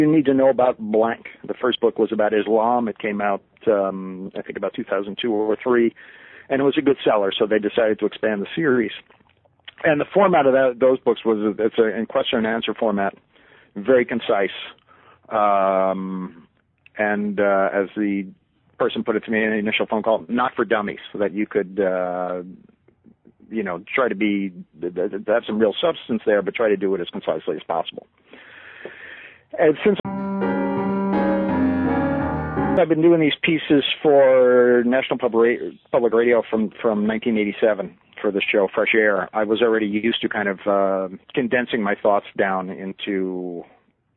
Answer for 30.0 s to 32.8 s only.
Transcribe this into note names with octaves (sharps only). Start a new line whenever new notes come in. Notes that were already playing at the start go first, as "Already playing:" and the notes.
G3
C#4 G4 A#4
G3
A#3 D#4 G#4 C#5
F2
D#3 A#3 C#4
D#2
D#3 G#3 C#4 G4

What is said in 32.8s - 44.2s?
I've been doing these pieces for National Public Radio from from 1987 for the show Fresh Air, I was already used to kind of uh, condensing my thoughts down into